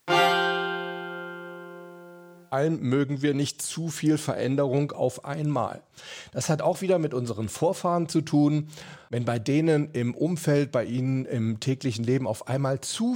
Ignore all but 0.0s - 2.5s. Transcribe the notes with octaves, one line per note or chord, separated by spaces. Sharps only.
F3 F4 G4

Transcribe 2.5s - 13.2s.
allem mögen wir nicht zu viel Veränderung auf einmal. Das hat auch wieder mit unseren Vorfahren zu tun. Wenn bei denen im Umfeld, bei ihnen im täglichen Leben auf einmal zu